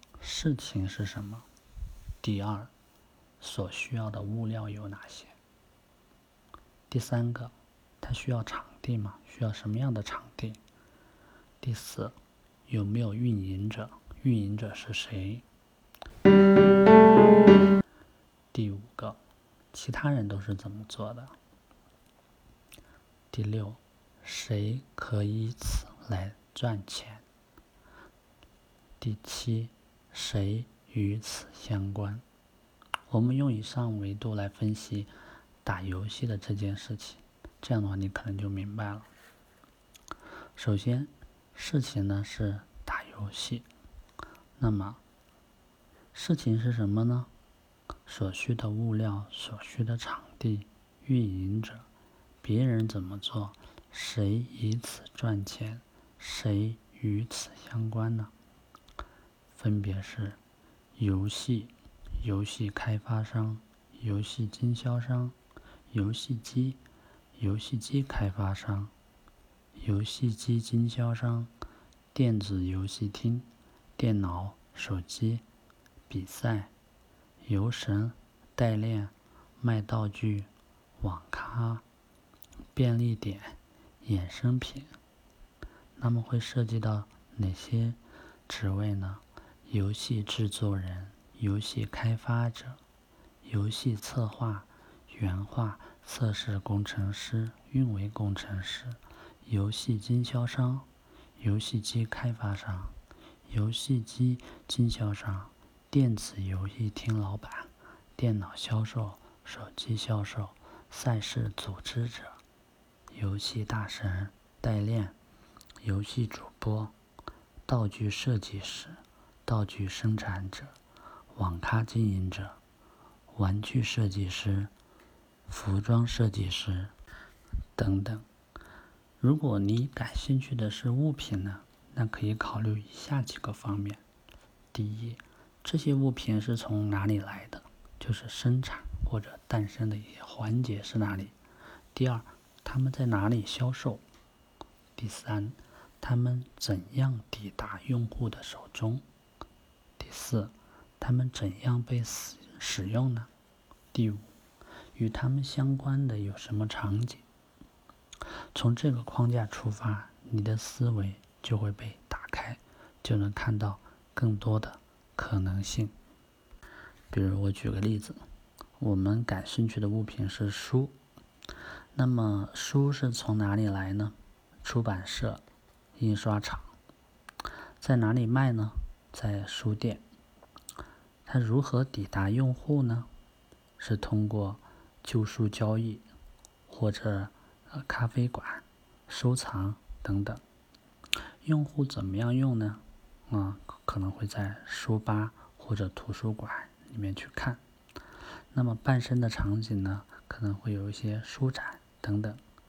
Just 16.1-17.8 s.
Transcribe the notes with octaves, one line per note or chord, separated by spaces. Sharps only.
G3
G3
A3
G#3
G3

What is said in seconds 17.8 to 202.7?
第五个，其他人都是怎么做的？第六，谁可以此来赚钱？第七，谁与此相关？我们用以上维度来分析打游戏的这件事情，这样的话你可能就明白了。首先，事情呢是。游戏，那么事情是什么呢？所需的物料、所需的场地、运营者、别人怎么做、谁以此赚钱、谁与此相关呢？分别是游戏、游戏开发商、游戏经销商、游戏机、游戏机开发商、游戏机经销商。电子游戏厅、电脑、手机、比赛、游神、代练、卖道具、网咖、便利店、衍生品，那么会涉及到哪些职位呢？游戏制作人、游戏开发者、游戏策划、原画、测试工程师、运维工程师、游戏经销商。游戏机开发商、游戏机经销商、电子游戏厅老板、电脑销售、手机销售、赛事组织者、游戏大神、代练、游戏主播、道具设计师、道具生产者、网咖经营者、玩具设计师、服装设计师等等。如果你感兴趣的是物品呢，那可以考虑以下几个方面：第一，这些物品是从哪里来的，就是生产或者诞生的一些环节是哪里；第二，他们在哪里销售；第三，他们怎样抵达用户的手中；第四，他们怎样被使使用呢？第五，与他们相关的有什么场景？从这个框架出发，你的思维就会被打开，就能看到更多的可能性。比如，我举个例子，我们感兴趣的物品是书，那么书是从哪里来呢？出版社、印刷厂，在哪里卖呢？在书店。它如何抵达用户呢？是通过旧书交易，或者。咖啡馆、收藏等等，用户怎么样用呢？啊，可能会在书吧或者图书馆里面去看。那么伴生的场景呢，可能会有一些书展等等。